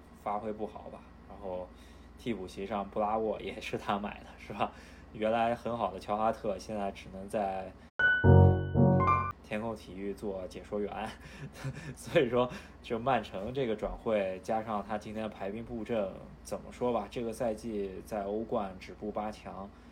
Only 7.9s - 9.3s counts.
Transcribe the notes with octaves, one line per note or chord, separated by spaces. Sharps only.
F#6
F#1 F#2 F#3 A#3
F#1 F#2 F#3 A#3
C6
D6